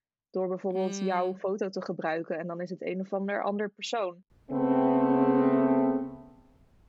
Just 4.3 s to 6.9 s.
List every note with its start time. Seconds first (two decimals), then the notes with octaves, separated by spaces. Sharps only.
4.50 C#3 A3 B3 C4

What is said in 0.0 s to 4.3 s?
Door bijvoorbeeld mm. jouw foto te gebruiken. En dan is het een of ander ander persoon.